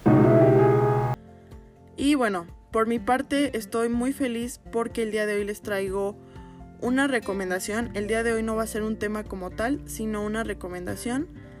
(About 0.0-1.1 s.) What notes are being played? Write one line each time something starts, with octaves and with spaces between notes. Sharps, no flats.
C#2 B2 D#4
E4
G4
G#4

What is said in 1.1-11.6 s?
Y bueno, por mi parte estoy muy feliz porque el día de hoy les traigo una recomendación. El día de hoy no va a ser un tema como tal, sino una recomendación